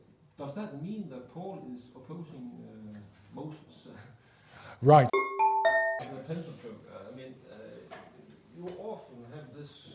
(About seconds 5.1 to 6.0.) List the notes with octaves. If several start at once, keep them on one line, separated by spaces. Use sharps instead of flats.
G4
A5
E5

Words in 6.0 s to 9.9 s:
Uh, I mean, uh, you often have this